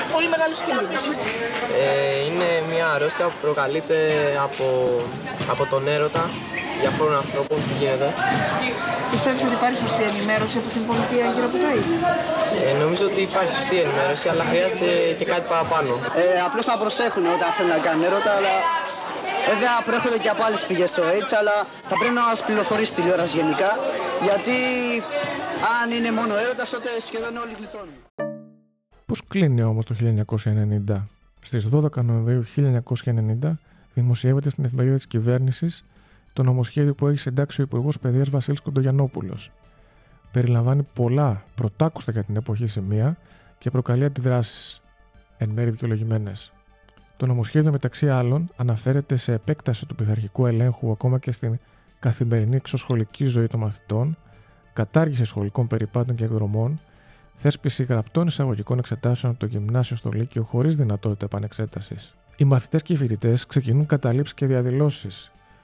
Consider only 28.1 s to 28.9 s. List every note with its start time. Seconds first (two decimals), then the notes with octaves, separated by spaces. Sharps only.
28.19 D3 A3 D#4 D5